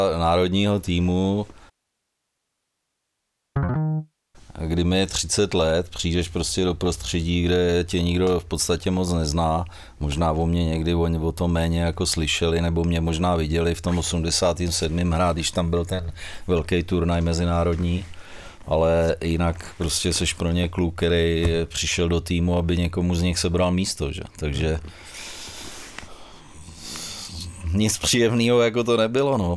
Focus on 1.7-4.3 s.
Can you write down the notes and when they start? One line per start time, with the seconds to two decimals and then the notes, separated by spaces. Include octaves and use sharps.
3.56 C#3
3.63 F2
3.69 B2
3.75 D#3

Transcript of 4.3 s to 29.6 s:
kdy mi je 30 let, přijdeš prostě do prostředí, kde tě nikdo v podstatě moc nezná, možná o mě někdy oni o tom méně jako slyšeli, nebo mě možná viděli v tom 87. hrát, když tam byl ten velký turnaj mezinárodní, ale jinak prostě seš pro ně kluk, který přišel do týmu, aby někomu z nich sebral místo, že? takže nic příjemného jako to nebylo, no.